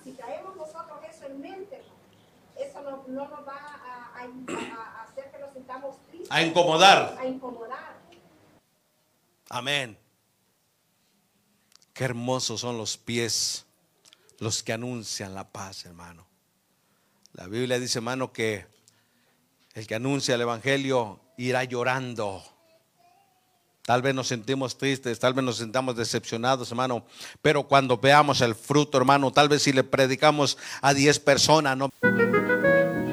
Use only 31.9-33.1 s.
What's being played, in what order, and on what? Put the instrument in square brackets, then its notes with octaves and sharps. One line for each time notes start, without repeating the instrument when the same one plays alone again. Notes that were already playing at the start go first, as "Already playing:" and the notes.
[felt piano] A#2 G3 B3 [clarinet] B4
[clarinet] A#4
[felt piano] G3 B3 D#4 [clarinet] G#4
[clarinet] B4
[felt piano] E3 A#3 E4 [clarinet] C#5
[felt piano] B2 G#3 D#4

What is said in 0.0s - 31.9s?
Si traemos nosotros eso en mente, hermano, eso no, no nos va a- a hacer que nos sintamos tristes. A incomodar. A incomodar. Amén. Qué hermosos son los pies, los que anuncian la paz, hermano. La Biblia dice, hermano, que el que anuncia el Evangelio irá llorando. Tal vez nos sentimos tristes, tal vez nos sentamos decepcionados, hermano. Pero cuando veamos el fruto, hermano, tal vez si le predicamos a 10 personas, no